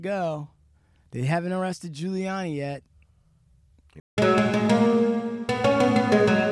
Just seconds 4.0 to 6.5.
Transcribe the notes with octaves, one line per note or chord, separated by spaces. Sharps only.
G#3
F#3
G#3
G#3
A#3
B3
C#4
B3
B3
G#3
F#3